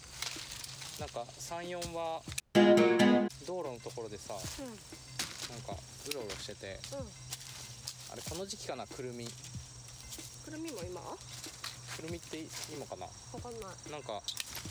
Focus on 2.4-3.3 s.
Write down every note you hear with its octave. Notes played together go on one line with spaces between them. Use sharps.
G#3 B3 F4
F#3 A#3
G#3 B3